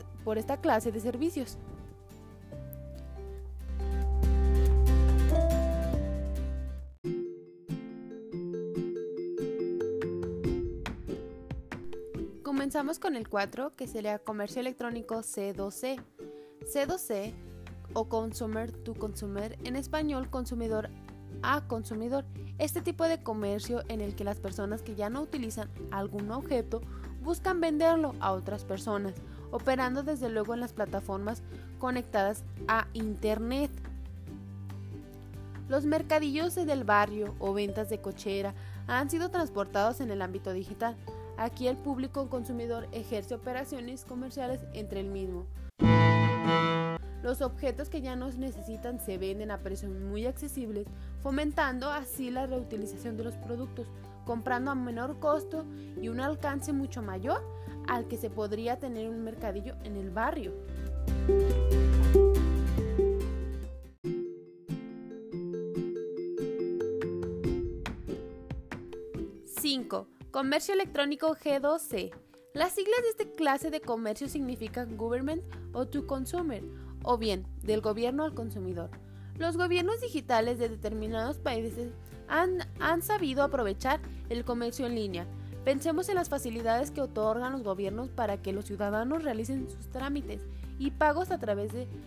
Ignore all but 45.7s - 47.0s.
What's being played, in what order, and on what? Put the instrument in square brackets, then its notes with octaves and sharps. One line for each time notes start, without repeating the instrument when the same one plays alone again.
[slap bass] A2 A3 D4 [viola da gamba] E3
[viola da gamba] E3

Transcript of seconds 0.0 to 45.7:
por esta clase de servicios. Comenzamos con el 4, que sería comercio electrónico C2C. C2C o consumer to consumer, en español consumidor a consumidor. Este tipo de comercio en el que las personas que ya no utilizan algún objeto buscan venderlo a otras personas, operando desde luego en las plataformas conectadas a Internet. Los mercadillos del barrio o ventas de cochera han sido transportados en el ámbito digital. Aquí el público consumidor ejerce operaciones comerciales entre el mismo.